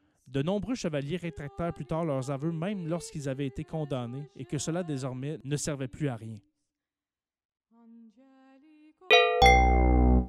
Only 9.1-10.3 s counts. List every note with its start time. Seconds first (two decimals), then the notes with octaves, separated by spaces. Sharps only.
9.11 A4 B4 F5
9.42 B1 G5 C7